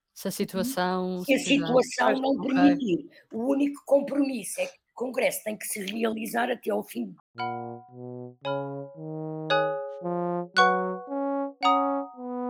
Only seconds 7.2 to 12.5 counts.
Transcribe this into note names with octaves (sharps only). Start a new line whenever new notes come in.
A#2 F#5 B5 F6
B2
C#3 C#5 G#5 B5 F6
D#3
G#4 C#5 G#5 D#6 F#6
F3
F#3 B4 F#5 C#6 F#6
C#4
C#4 F#5 A#5 D#6
B3